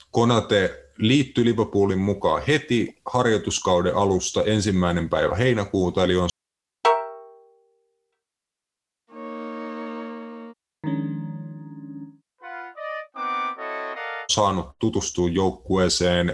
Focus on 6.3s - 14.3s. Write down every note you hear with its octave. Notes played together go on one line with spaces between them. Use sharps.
G4 A#4 E5 C#6
A#3 D#4 C#5
D#3 F3 G#3 C#4 D4
F4 B4 F#5
D5 D#5
B3 C4 D#4 F#5 D6
C4 E4 F#4 A4 C#5 D#5
A4 A#4 D5 D#5 F5 F#5